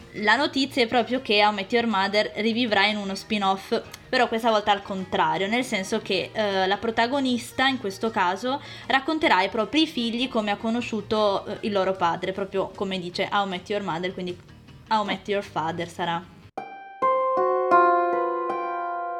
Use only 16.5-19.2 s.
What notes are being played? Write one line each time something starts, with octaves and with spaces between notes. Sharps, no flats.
G5
C5
F#4
F4
B4
G5